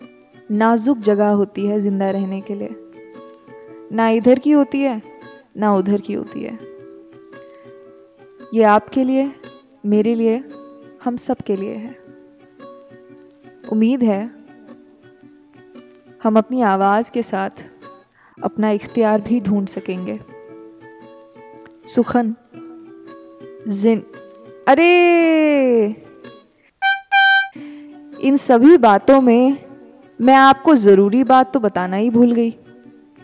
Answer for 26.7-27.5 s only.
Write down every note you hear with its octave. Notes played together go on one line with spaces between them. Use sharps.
G5
G5